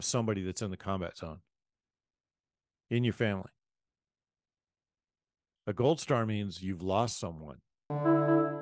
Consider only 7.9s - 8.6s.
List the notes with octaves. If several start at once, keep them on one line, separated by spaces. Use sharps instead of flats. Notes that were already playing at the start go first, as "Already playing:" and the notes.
Already playing: D3
E4
E4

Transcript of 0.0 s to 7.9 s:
somebody that's in the combat zone in your family. A gold star means you've lost someone